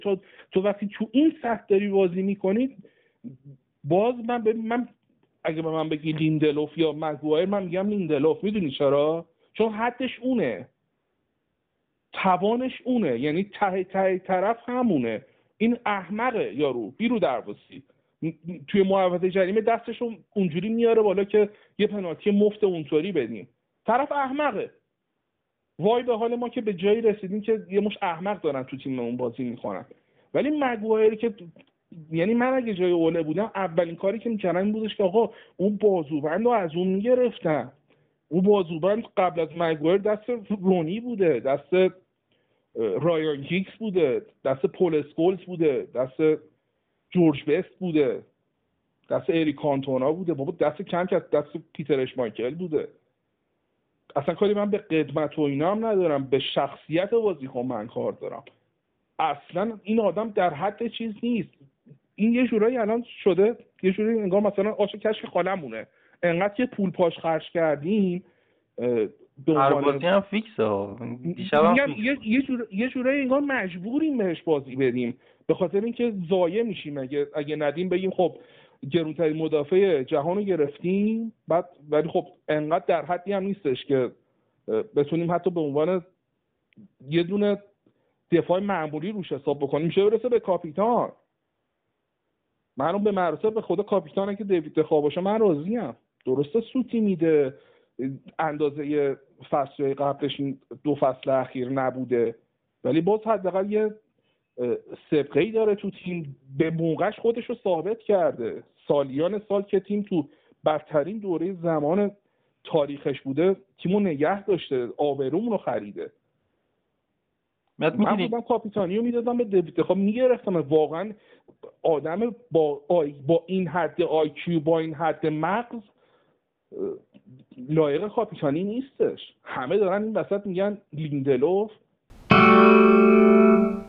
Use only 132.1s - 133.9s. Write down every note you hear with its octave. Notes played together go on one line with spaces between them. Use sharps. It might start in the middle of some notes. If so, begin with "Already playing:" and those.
G3 A3 F#4